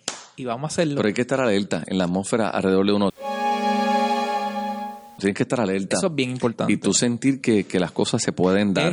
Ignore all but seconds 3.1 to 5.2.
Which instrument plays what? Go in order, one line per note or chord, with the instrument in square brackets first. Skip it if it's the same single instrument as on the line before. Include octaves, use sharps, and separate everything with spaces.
[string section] G#3 A#3 G#4 C#5 D5 G#5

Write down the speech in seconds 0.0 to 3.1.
y vamos a hacerlo. Pero hay que estar alerta en la atmósfera alrededor de uno.